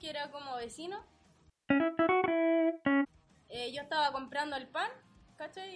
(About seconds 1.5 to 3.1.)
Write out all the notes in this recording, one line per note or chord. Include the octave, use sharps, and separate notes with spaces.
C#4
E4
E4
F#4
F#4
E4
C#4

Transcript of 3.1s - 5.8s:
eh, yo estaba comprando el pan, ¿cachai?